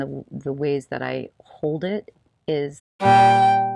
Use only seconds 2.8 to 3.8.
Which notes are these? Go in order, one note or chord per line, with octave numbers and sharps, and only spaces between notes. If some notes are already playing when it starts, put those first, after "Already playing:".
A#2 G3 G5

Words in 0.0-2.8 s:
the, the ways that I hold it, is